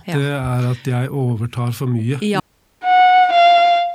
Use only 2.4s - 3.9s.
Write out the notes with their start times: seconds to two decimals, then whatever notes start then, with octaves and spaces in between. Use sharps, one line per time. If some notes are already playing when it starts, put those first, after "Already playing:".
2.84 F#5
3.32 F5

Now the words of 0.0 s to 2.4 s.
ja. Det er at jeg overtar for mye Ja.